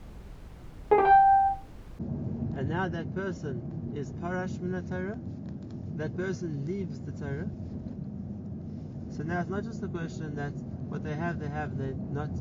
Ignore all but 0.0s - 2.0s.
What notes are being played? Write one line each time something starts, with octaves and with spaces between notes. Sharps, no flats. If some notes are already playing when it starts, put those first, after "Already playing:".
G#4
G4
G5